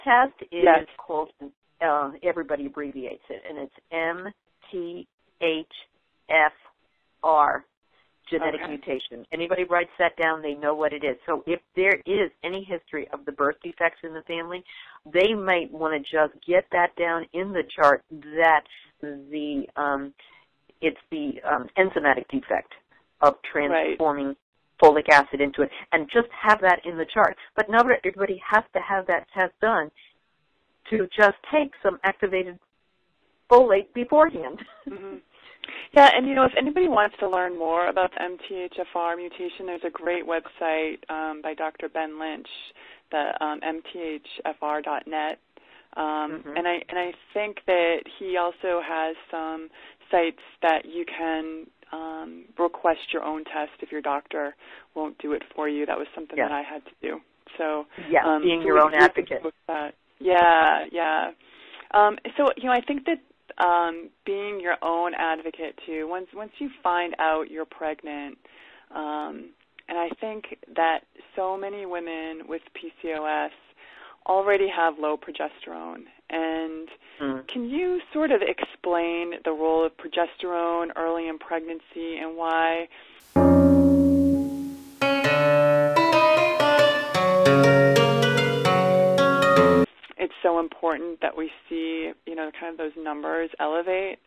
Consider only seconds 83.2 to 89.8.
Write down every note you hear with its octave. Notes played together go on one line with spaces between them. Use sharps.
F2 C#4 D#4 D5
C#4
D3
E4
D#4
F4
D4
D5
F#3
C#3
A#4
A#3
B4
F5
F#3
C#4
D#5
F2